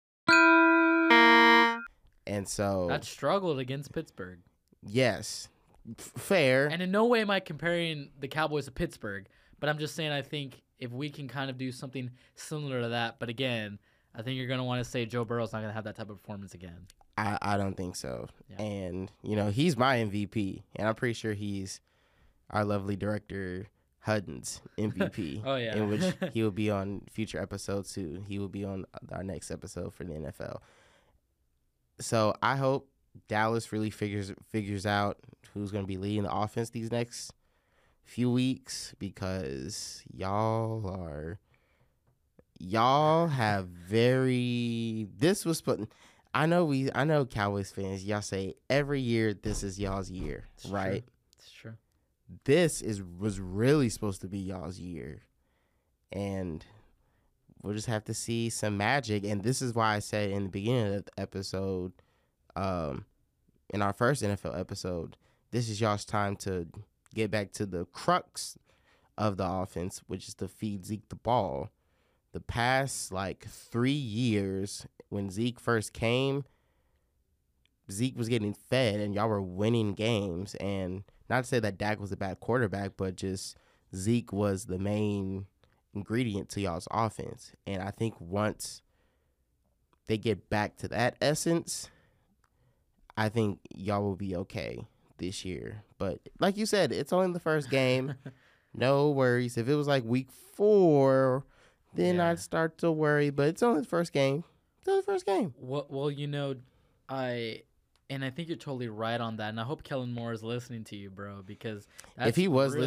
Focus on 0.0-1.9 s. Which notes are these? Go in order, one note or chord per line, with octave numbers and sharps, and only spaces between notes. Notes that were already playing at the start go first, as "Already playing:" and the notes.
E4 F6 G6 D#7
A#3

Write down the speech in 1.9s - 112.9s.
And so that struggled against Pittsburgh. Yes. Fair. And in no way am I comparing the Cowboys to Pittsburgh, but I'm just saying I think if we can kind of do something similar to that, but again, I think you're to want to say Joe Burrow's not going to have that type of performance again. I, I don't think so. Yeah. And, you know, he's my MVP, and I'm pretty sure he's our lovely director Hudden's MVP. oh yeah, in which he will be on future episodes too. He will be on our next episode for the NFL. So I hope Dallas really figures figures out who's going to be leading the offense these next few weeks because y'all are y'all have very this was put I know we I know Cowboys fans y'all say every year this is y'all's year, it's right? True. It's true this is was really supposed to be y'all's year. And we'll just have to see some magic. And this is why I said in the beginning of the episode, um, in our first NFL episode, this is y'all's time to get back to the crux of the offense, which is to feed Zeke the ball. The past like three years, when Zeke first came, Zeke was getting fed and y'all were winning games. And not to say that Dak was a bad quarterback, but just Zeke was the main ingredient to y'all's offense. And I think once they get back to that essence, I think y'all will be okay this year. But like you said, it's only the first game. no worries. If it was like week four, then yeah. I'd start to worry. But it's only the first game. It's only the first game. Well, well, you know, I and I think you're totally right on that. And I hope Kellen Moore is listening to you, bro, because if he was really